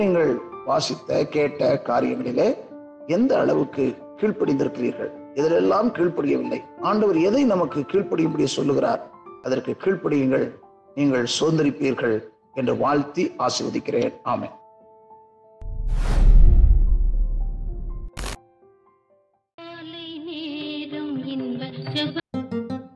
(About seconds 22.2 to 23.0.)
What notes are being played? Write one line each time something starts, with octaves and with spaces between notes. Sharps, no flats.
C4
A#3
C4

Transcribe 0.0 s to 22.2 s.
நீங்கள் வாசித்த கேட்ட காரியங்களிலே எந்த அளவுக்கு கீழ்ப்படிந்திருக்கிறீர்கள்? இதிலெல்லாம் கீழ்ப்படியவில்லை. ஆண்டவர் எதை நமக்கு கீழ்ப்படியும்படி சொல்லுகிறார்? அதற்கு கீழ்ப்படியுங்கள். நீங்கள் சுதந்திரிப்பீர்கள் என்று வாழ்த்தி ஆசிர்வதிக்கிறேன். ஆமேன். இன்ப